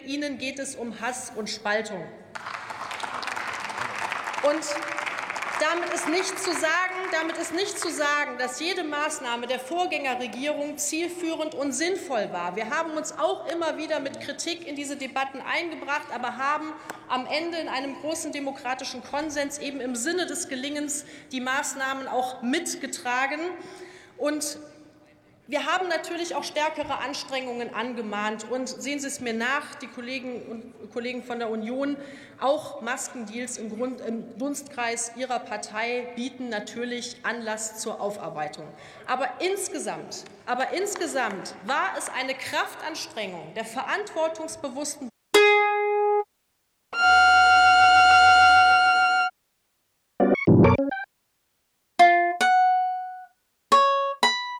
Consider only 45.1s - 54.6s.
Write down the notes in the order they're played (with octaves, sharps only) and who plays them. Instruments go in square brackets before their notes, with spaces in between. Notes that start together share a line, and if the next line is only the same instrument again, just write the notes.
[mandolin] G#4
[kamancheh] F#5 F6
[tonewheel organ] G3 B3 C#4 F4 F#4 D5
C#6
G#2 B2 D3 E3 F3 G3
F#2 B2 A4 A#4 C#5 D6
C#4
G5
[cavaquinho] F4
F#5
C#5
B5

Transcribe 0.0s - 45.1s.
Ihnen geht es um Hass und Spaltung. Und damit ist nicht zu sagen, damit ist nicht zu sagen, dass jede Maßnahme der Vorgängerregierung zielführend und sinnvoll war. Wir haben uns auch immer wieder mit Kritik in diese Debatten eingebracht, aber haben am Ende in einem großen demokratischen Konsens eben im Sinne des Gelingens die Maßnahmen auch mitgetragen. Und wir haben natürlich auch stärkere Anstrengungen angemahnt. Und sehen Sie es mir nach, die Kollegen und Kollegen von der Union, auch Maskendeals im, Grund, im Dunstkreis Ihrer Partei bieten natürlich Anlass zur Aufarbeitung. Aber insgesamt, aber insgesamt war es eine Kraftanstrengung der verantwortungsbewussten